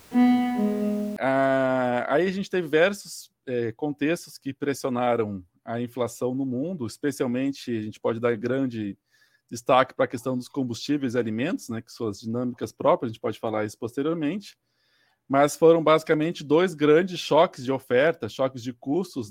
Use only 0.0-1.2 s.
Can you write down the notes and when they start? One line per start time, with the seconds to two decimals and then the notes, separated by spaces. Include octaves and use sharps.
0.13 B3
0.55 G#3